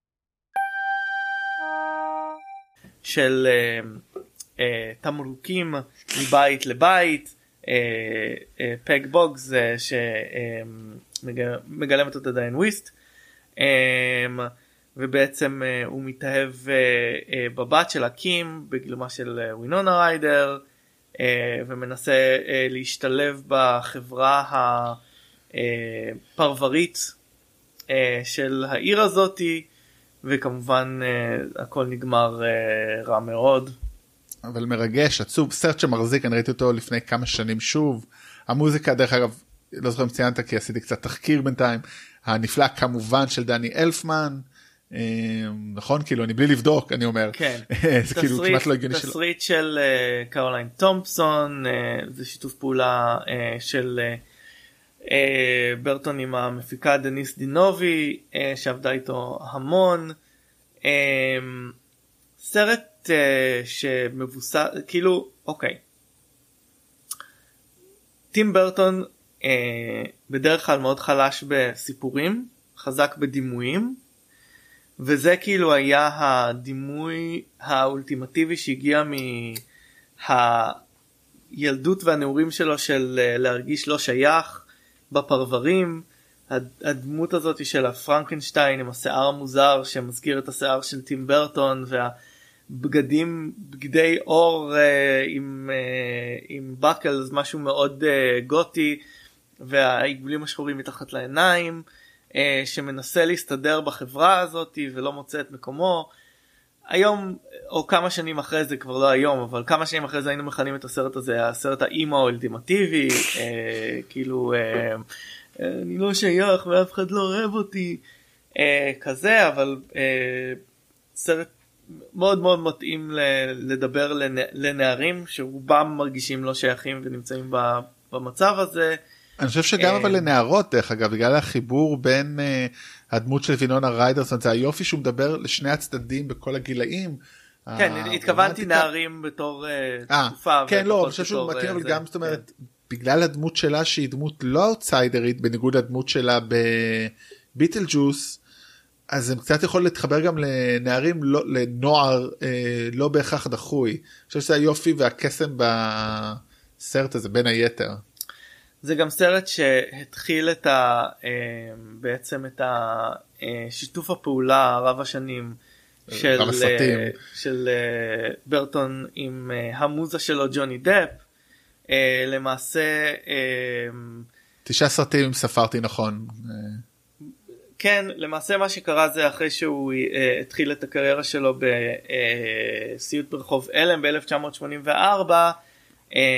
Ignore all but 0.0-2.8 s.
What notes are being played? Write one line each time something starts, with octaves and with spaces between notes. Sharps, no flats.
G5 G6
D#4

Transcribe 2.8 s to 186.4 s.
של תמרוקים מבית לבית פג בוגס שמגלמת אותה דיין וויסט ובעצם הוא מתאהב בבת של הקים בגילומה של ווינונה ריידר ומנסה אה, להשתלב בחברה הפרברית אה, של העיר הזאתי וכמובן הכל נגמר רע מאוד. אבל מרגש עצוב סרט שמחזיק אני ראיתי אותו לפני כמה שנים שוב. המוזיקה דרך אגב לא זוכר אם ציינת כי עשיתי קצת תחקיר בינתיים. הנפלא כמובן של דני אלפמן נכון? כאילו אני בלי לבדוק אני אומר. כן. זה כאילו כמעט לא הגיוני תסריט של אה, קרוליין תומפסון אה, זה שיתוף פעולה אה, של ברטון עם המפיקה דניס דינובי שעבדה איתו המון. סרט שמבוסס כאילו אוקיי. טים ברטון בדרך כלל מאוד חלש בסיפורים חזק בדימויים וזה כאילו היה הדימוי האולטימטיבי שהגיע מהילדות והנעורים שלו של אה, להרגיש לא שייך בפרברים. הדמות הזאת של הפרנקנשטיין עם השיער המוזר שמזכיר את השיער של טים ברטון והבגדים בגדי אור אה, עם, אה, עם בקלס משהו מאוד גותי והעיגולים השחורים מתחת לעיניים שמנסה להסתדר בחברה הזאת ולא מוצא את מקומו. היום או כמה שנים אחרי זה כבר לא היום אבל כמה שנים אחרי זה היינו מכנים את הסרט הזה הסרט האימו האולטימטיבי אה, כאילו אה, אני לא שייך ואף אחד לא אוהב אותי אה, כזה אבל אה, סרט מאוד מאוד מתאים לדבר לנערים שרובם מרגישים לא שייכים ונמצאים במצב הזה. אני חושב שגם אבל אה, לנערות דרך אגב בגלל החיבור בין uh, הדמות של וינונה ריידר זאת אומרת זה היופי שהוא מדבר לשני הצדדים בכל הגילאים. כן התכוונתי נערים בתור uh, תקופה. כן לא אני חושב שהוא מתאים אבל גם זאת אומרת כן. בגלל הדמות שלה שהיא דמות לא אאוטסיידרית בניגוד לדמות שלה בביטל ג'וס אז הם קצת יכול להתחבר גם לנערים לא לנוער אה, לא בהכרח דחוי. אני חושב שזה היופי והקסם בסרט הזה בין היתר. זה גם סרט שהתחיל את ה... אה, בעצם את השיתוף הפעולה רב השנים של, אה, של אה, ברטון עם המוזה שלו ג'וני דפ. למעשה תשעה סרטים אם ספרתי נכון. כן למעשה מה שקרה זה אחרי שהוא התחיל את הקריירה שלו בסיוט ברחוב אלם ב-1984 Um,